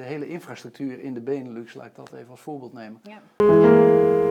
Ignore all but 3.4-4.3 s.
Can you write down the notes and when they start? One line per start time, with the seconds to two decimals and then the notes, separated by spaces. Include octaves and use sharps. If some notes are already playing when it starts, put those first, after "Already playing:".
Already playing: G#3
3.49 E3
3.64 A#3